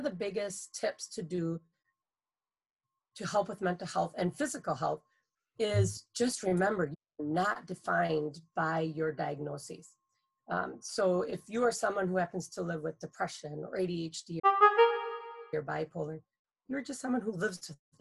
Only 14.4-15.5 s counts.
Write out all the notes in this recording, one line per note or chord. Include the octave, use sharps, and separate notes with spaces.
G4
G#4
A#4